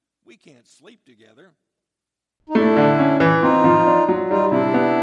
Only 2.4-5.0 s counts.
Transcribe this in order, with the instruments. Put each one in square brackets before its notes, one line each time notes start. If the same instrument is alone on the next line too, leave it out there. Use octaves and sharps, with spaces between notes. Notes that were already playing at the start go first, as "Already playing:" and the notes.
[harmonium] D#4
[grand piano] A3 [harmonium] D4 E4
[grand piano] D3
C#4
E3
[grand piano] C4 [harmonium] D#4 F4
[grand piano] F3
D4
F#3
[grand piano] G3 [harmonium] D#4 F4
[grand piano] C3 [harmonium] D4 E4
[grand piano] B3